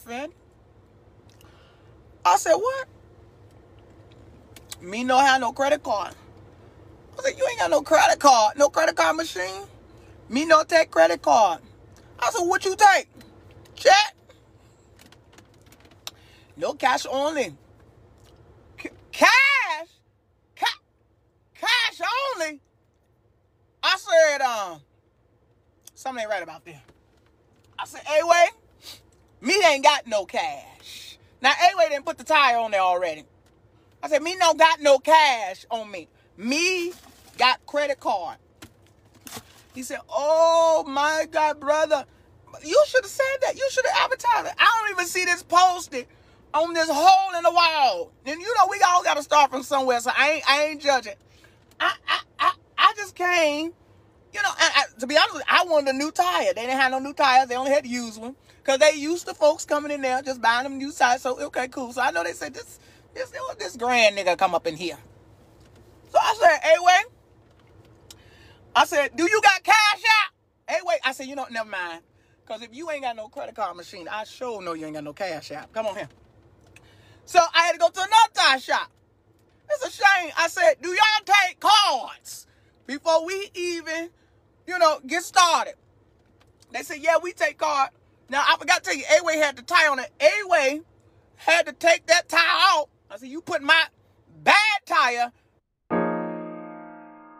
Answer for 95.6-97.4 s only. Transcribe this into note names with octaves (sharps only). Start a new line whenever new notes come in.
F3 A#3 D#4 G#4 C#5